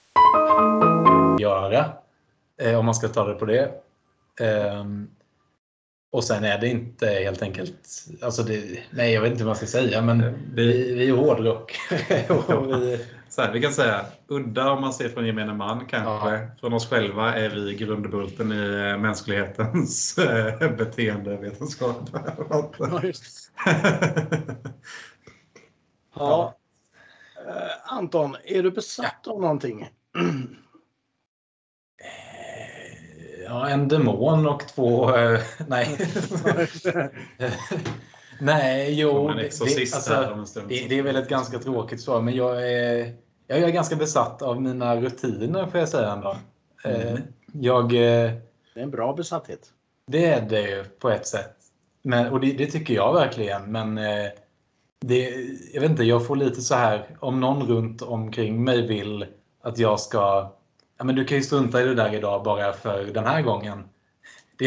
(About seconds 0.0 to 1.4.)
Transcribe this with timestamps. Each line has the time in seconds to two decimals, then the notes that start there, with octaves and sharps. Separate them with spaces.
0.16 B5
0.25 C6
0.33 D#4 D#6
0.49 C6
0.57 A3 D#6
0.81 E3 D#6
1.05 F#2 C6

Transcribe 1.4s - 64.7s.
göra. Eh, om man ska ta det på det. Ehm, och sen är det inte helt enkelt, alltså det, nej jag vet inte vad man ska säga men vi, vi är hårdrock. vi, Så här, vi kan säga udda om man ser från gemene man kanske. Ja. Från oss själva är vi grundbulten i eh, mänsklighetens eh, beteendevetenskap. Ja, just det. ja. Eh, Anton, är du besatt av någonting? Ja, en demon och två... eh, nej. nej, jo. Det- alltså, det, det är väl ett ganska tråkigt svar, men jag är, jag är ganska besatt av mina rutiner får jag säga ändå. Eh, Mm. Jag, eh, Det är en bra besatthet. det är det ju på ett sätt. Men, och det, det tycker jag verkligen, men det, jag vet inte, jag får lite så här, om någon runt omkring mig vill att jag ska, ja men du kan ju strunta i det där idag bara för den här gången. Det